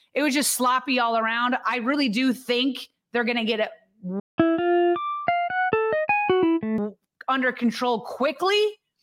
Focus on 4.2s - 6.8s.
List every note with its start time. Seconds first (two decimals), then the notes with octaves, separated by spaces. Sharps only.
4.40 E4
4.58 F4
4.96 D6
5.28 F5
5.50 F#5
5.73 A4
5.93 D#5
6.09 G#5
6.30 F#4
6.43 E4
6.63 A3